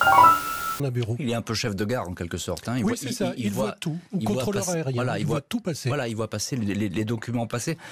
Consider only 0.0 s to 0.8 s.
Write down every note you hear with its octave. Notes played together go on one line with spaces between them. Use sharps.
F6
G5
C#6
B5
E6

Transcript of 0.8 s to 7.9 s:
d'un bureau. Il est un peu chef de gare en quelque sorte. Hein. Il oui, c'est ça. Il, il, voit, tout. Ou contrôleur aérien. Voilà, il, voit, tout passer. Voilà, il voit passer les, les, documents passer.